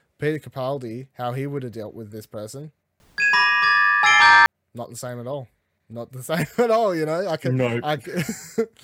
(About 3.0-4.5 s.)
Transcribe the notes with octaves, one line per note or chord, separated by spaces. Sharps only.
G#6 D#7 E7
B5 D6 A#6
D6 G#6 A6
G#5 E6 A6 C7 D7 G7
G#5 A#5 D6 G6 A6 D7